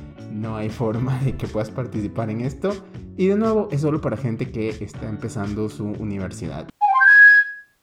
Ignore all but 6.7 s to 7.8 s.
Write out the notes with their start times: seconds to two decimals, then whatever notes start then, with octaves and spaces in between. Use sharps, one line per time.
6.81 G#5
6.88 G5
6.94 C6
7.00 G6
7.06 G#6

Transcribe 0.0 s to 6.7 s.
no hay forma de que puedas participar en esto. Y de nuevo, es solo para gente que está empezando su universidad.